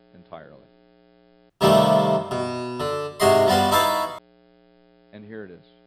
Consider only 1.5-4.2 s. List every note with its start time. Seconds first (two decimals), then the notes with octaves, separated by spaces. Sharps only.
1.61 C3 D#3 F3 G3 A3 A#3
2.31 B2
2.80 D3
3.20 G#2 C3 F#4 C#5 D#5 C6
3.47 F3 G3 B3 F#4 F5
3.71 D#4 E4 B4 C#5 F5 A5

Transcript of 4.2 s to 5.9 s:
And here it is